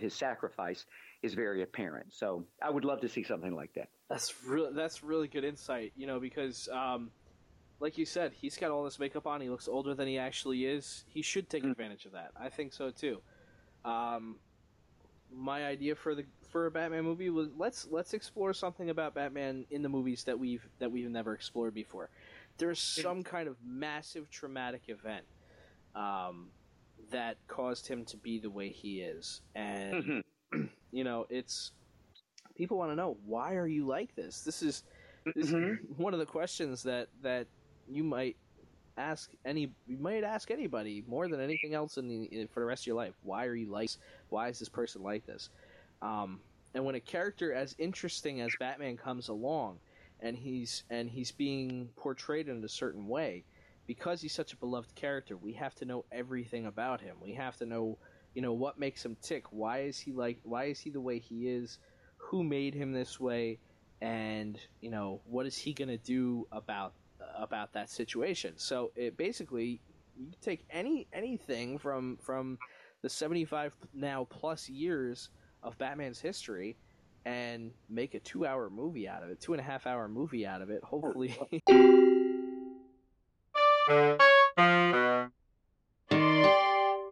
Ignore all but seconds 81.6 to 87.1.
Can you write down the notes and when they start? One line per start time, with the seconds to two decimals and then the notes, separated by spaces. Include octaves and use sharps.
81.67 C4 F#4 G4 G5
83.56 D5
83.88 D3
84.20 C#5
84.57 F3
84.93 B2
86.11 D#3 D5 C6
86.44 G4